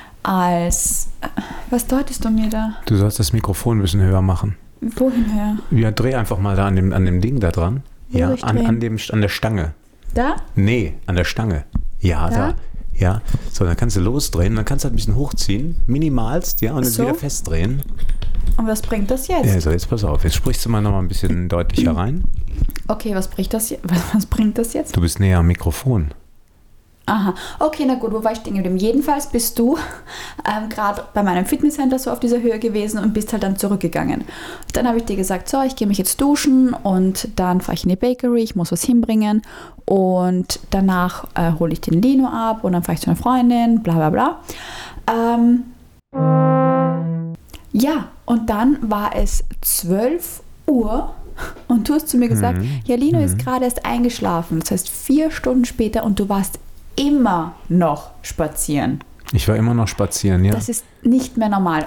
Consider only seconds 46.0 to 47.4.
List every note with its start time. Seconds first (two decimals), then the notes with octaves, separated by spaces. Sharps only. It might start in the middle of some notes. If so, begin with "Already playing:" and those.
46.14 D#3 C4
46.64 E3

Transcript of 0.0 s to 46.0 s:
als. Äh, was deutest du mir da? Du sollst das Mikrofon ein bisschen höher machen. Wohin her? Ja, dreh einfach mal da an dem, an dem Ding da dran. Ja, an, an, dem, an der Stange. Da? Nee, an der Stange. Ja, da. Da? Ja, so, dann kannst du losdrehen, dann kannst du halt ein bisschen hochziehen, minimalst, ja, und dann So? wieder festdrehen. Und was bringt das jetzt? Ja, so, jetzt pass auf, jetzt sprichst du mal noch mal ein bisschen deutlicher rein. Okay, was bringt das, was, was bringt das jetzt? Du bist näher am Mikrofon. Aha, okay, na gut, wo war ich stehen geblieben? Jedenfalls bist du ähm, gerade bei meinem Fitnesscenter so auf dieser Höhe gewesen und bist halt dann zurückgegangen. Dann habe ich dir gesagt, so, ich gehe mich jetzt duschen und dann fahre ich in die Bakery, ich muss was hinbringen und danach äh, hole ich den Lino ab und dann fahre ich zu einer Freundin, bla bla bla. Ähm,